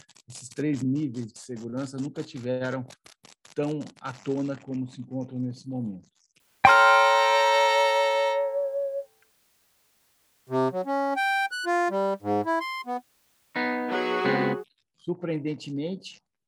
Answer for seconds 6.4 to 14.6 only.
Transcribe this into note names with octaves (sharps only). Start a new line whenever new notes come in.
A4 C#5 G5 A#5 C6 F6
C3
F#3
C#4
G5
F#6
F4
G3
G#2
E4
C6
B3
B3 D#4
F#3 F#4 G#4
C#2 B3 C4